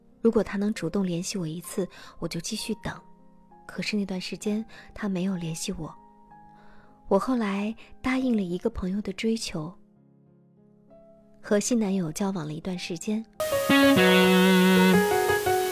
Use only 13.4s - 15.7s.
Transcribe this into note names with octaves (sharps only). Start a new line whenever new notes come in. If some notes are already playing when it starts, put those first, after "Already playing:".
Already playing: D#5
C#5
C#4
C#5
F#3 B4
B4
B4
A#4
G#4
F#4
G#4
F#4